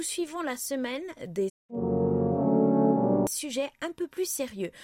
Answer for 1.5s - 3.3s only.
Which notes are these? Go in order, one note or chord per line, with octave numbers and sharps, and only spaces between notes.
F2 C#3 F#3 A#3
D3 F#3 A3 C#4
B1 B2 G3 A#3 D4